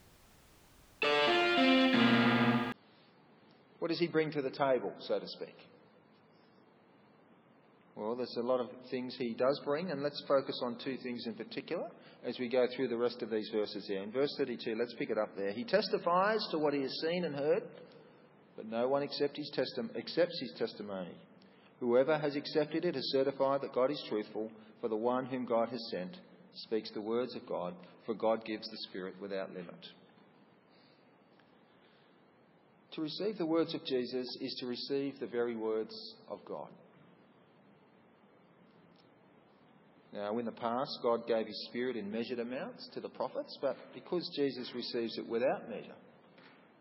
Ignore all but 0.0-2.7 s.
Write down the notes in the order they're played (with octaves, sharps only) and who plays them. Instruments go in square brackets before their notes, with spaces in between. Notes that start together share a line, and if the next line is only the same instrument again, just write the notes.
[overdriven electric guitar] A4 D5
F4
C4
B2 A#3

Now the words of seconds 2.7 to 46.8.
What does he bring to the table, so to speak? Well, there's a lot of things he does bring, and let's focus on two things in particular as we go through the rest of these verses here. In verse 32, let's pick it up there. He testifies to what he has seen and heard, but no one accepts his, accepts his testimony. Whoever has accepted it has certified that God is truthful, for the one whom God has sent speaks the words of God, for God gives the Spirit without limit. To receive the words of Jesus is to receive the very words of God. Now, in the past, God gave His Spirit in measured amounts to the prophets, but because Jesus receives it without measure,